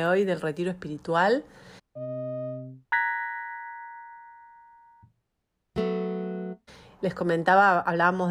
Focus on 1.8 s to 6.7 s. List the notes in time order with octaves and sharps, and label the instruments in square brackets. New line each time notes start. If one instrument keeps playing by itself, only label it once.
[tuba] C3 [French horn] D#5
[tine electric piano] A#5 F#6 G#6 A#6 B6
[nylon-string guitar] F#3 A3 B3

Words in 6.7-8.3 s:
Les comentaba, hablábamos